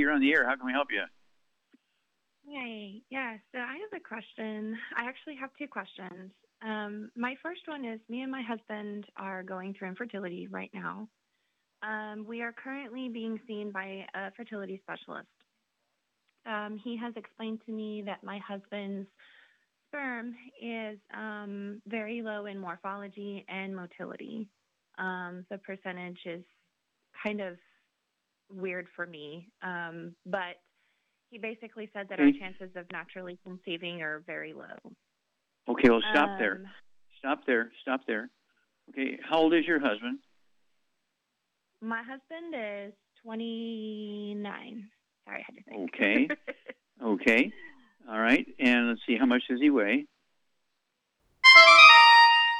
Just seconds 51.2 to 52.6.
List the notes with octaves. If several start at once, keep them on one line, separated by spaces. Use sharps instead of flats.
C6
E5
D6
D#6
A#5